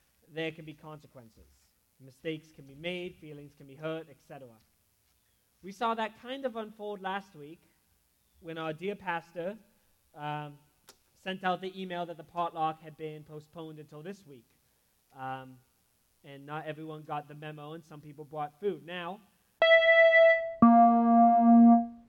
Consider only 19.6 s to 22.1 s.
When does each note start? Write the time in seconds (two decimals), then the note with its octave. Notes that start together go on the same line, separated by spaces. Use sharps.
19.62 E5
20.62 A#3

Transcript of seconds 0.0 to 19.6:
there can be consequences. Mistakes can be made, feelings can be hurt, etc. We saw that kind of unfold last week when our dear pastor um, sent out the email that the potluck had been postponed until this week. Um, and not everyone got the memo, and some people brought food. Now,